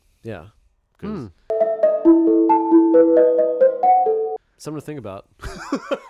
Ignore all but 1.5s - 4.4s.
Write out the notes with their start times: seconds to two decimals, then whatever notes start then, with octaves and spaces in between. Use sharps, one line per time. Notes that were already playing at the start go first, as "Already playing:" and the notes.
Already playing: A4 E5
1.61 E5
1.83 D#5
2.05 E4
2.27 A4
2.49 A5
2.72 E4
2.94 B4
3.17 D#5
3.38 D#5
3.61 C5
3.83 F#5
4.06 A4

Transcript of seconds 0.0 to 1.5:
Yeah. 'Cause- Hmm.